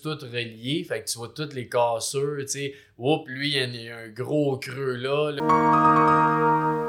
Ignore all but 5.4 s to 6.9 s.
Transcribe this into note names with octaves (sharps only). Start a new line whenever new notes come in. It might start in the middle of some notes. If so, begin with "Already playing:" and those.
Already playing: D#3 A#3 D#4 A#4
C#6
D#6
D#6
C#6
D#6